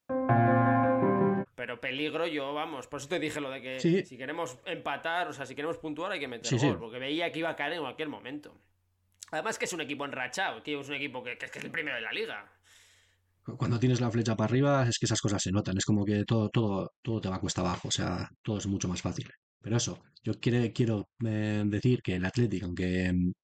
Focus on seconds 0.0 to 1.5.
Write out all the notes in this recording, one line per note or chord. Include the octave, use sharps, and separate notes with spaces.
C4
A#2
C4
C4
C4
G3
G3